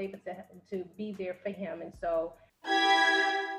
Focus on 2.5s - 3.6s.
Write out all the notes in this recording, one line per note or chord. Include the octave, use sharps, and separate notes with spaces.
E4 G4 G#6 B6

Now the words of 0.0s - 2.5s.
able to, to be there for him. And so